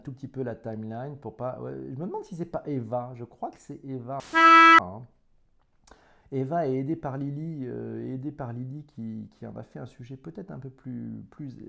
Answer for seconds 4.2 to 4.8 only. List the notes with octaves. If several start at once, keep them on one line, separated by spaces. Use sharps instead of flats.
E4